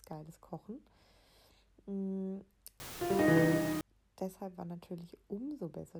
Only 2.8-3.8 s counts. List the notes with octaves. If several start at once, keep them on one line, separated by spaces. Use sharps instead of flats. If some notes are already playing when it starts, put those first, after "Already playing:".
F4
G3
D#4
E3
D#4